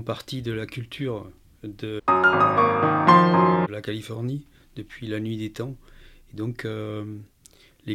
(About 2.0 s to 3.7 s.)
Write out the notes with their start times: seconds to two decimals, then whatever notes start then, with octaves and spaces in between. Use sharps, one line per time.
2.08 F#2 D#6
2.24 F6
2.33 G#1
2.40 D#6
2.57 A#3 C#6
2.83 D#3
3.07 F3 C6
3.34 F#2